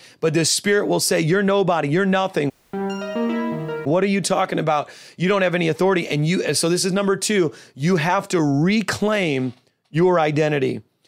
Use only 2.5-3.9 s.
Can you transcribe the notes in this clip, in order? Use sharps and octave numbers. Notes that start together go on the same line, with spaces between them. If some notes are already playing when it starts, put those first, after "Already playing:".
G3
F6
D#5
A#3
E4
D#3
A#4